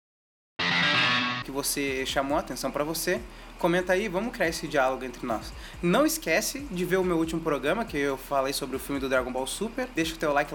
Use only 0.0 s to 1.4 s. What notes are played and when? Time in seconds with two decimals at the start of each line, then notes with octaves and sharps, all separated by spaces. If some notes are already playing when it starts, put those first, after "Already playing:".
0.60 F2
0.71 F2
0.83 D3
0.94 B2